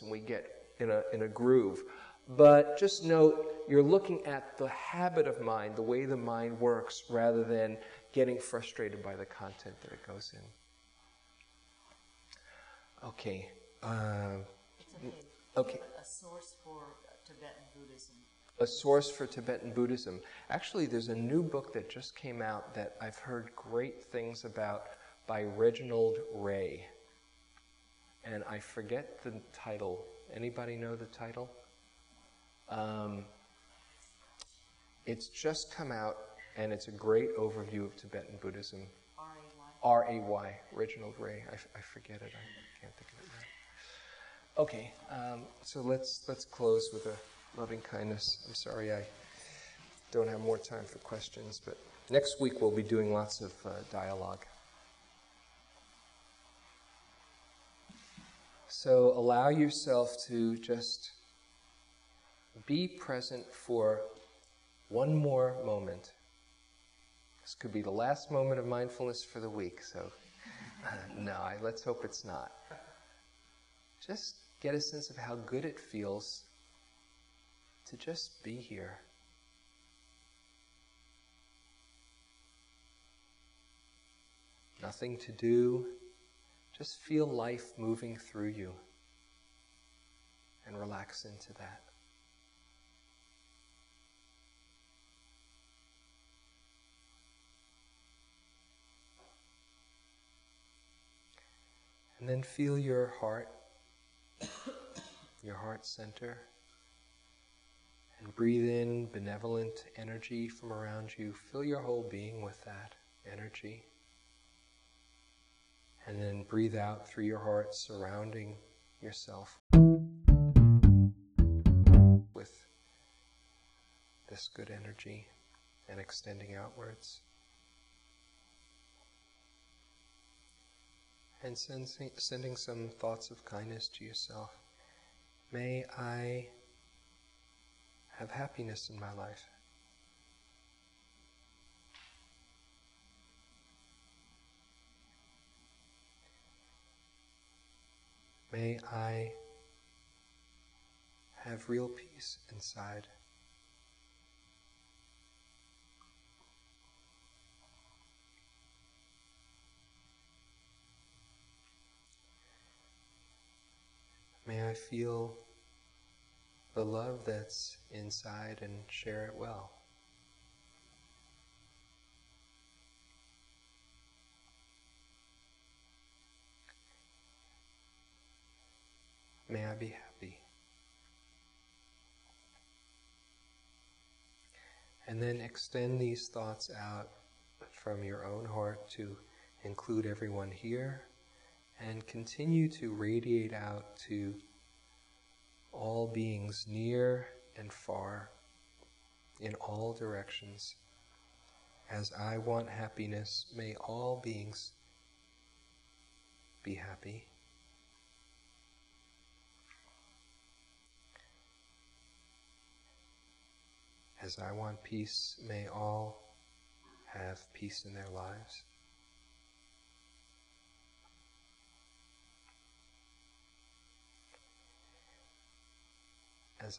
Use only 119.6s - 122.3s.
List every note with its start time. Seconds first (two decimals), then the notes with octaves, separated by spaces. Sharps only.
119.73 E3
120.28 D3
120.56 A#2
120.83 G2
121.38 E2
121.66 F#2
121.86 F#2
121.93 G2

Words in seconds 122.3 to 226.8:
with this good energy and extending outwards. And sending, sending some thoughts of kindness to yourself. May I have happiness in my life. May I have real peace inside. May I feel the love that's inside and share it well. May I be happy. And then extend these thoughts out from your own heart to include everyone here and continue to radiate out to all beings near and far in all directions. As I want happiness, may all beings be happy. As I want peace, may all have peace in their lives. As